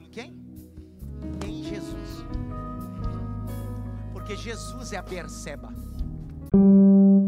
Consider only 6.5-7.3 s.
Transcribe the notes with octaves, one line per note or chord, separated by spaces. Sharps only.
G3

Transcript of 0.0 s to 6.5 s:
em quem? Em Jesus. Porque Jesus é a Berseba.